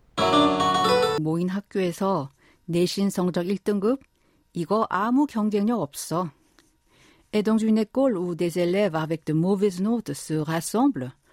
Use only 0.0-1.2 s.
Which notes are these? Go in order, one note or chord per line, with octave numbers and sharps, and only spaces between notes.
F#2 F#3 E4
D4
F#4
F#4
A4
B4
A4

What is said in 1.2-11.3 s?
모인 학교에서 내신 성적 1등급? 이거 아무 경쟁력 없어. Et dans une école où des élèves avec de mauvaises notes se rassemblent,